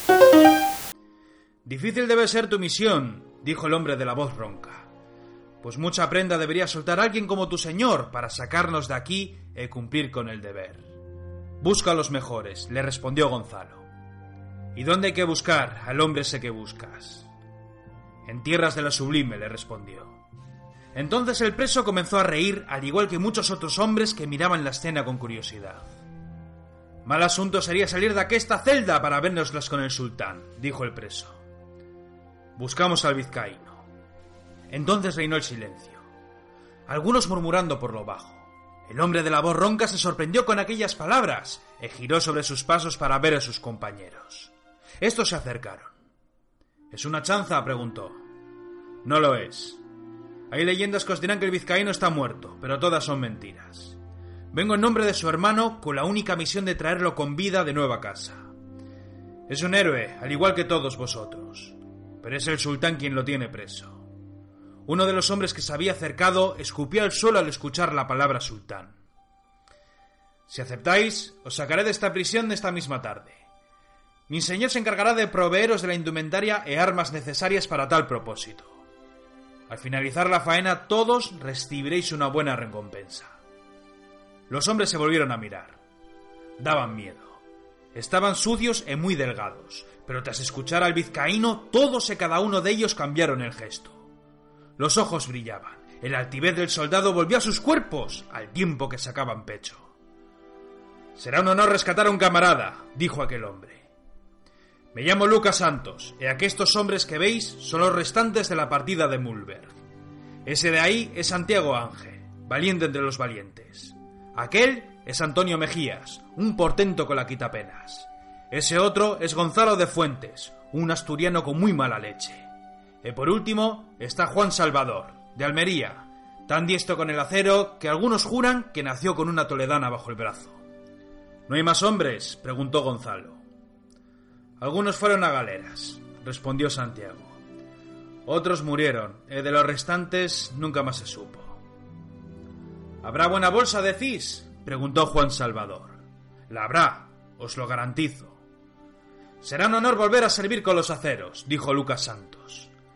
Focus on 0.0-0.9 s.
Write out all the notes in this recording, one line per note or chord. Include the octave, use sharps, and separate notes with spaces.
F#4
C5
D#4
G5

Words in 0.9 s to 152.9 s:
Difícil debe ser tu misión, dijo el hombre de la voz ronca. Pues mucha prenda debería soltar alguien como tu señor para sacarnos de aquí y cumplir con el deber. Busca a los mejores, le respondió Gonzalo. ¿Y dónde hay que buscar al hombre ese que buscas? En tierras de la sublime, le respondió. Entonces el preso comenzó a reír, al igual que muchos otros hombres que miraban la escena con curiosidad. Mal asunto sería salir de aquesta celda para vernoslas con el sultán, dijo el preso. Buscamos al vizcaíno. Entonces reinó el silencio. Algunos murmurando por lo bajo. El hombre de la voz ronca se sorprendió con aquellas palabras y giró sobre sus pasos para ver a sus compañeros. Estos se acercaron. ¿Es una chanza? preguntó. No lo es. Hay leyendas que os dirán que el vizcaíno está muerto, pero todas son mentiras. Vengo en nombre de su hermano con la única misión de traerlo con vida de nueva casa. Es un héroe, al igual que todos vosotros, pero es el sultán quien lo tiene preso. Uno de los hombres que se había acercado escupió al suelo al escuchar la palabra sultán. Si aceptáis, os sacaré de esta prisión esta misma tarde. Mi señor se encargará de proveeros de la indumentaria e armas necesarias para tal propósito. Al finalizar la faena todos recibiréis una buena recompensa. Los hombres se volvieron a mirar. Daban miedo. Estaban sucios y muy delgados, pero tras escuchar al vizcaíno todos y cada uno de ellos cambiaron el gesto. Los ojos brillaban, el altivez del soldado volvió a sus cuerpos al tiempo que sacaban pecho. Será un honor rescatar a un camarada, dijo aquel hombre. Me llamo Lucas Santos, y aquestos hombres que veis son los restantes de la partida de Mulberg. Ese de ahí es Santiago Ángel, valiente entre los valientes. Aquel es Antonio Mejías, un portento con la quitapenas. Ese otro es Gonzalo de Fuentes, un asturiano con muy mala leche. Y por último está Juan Salvador, de Almería, tan diestro con el acero que algunos juran que nació con una toledana bajo el brazo. ¿No hay más hombres? preguntó Gonzalo. Algunos fueron a galeras, respondió Santiago. Otros murieron, y de los restantes nunca más se supo. ¿Habrá buena bolsa, decís? preguntó Juan Salvador. La habrá, os lo garantizo. Será un honor volver a servir con los aceros, dijo Lucas Santos.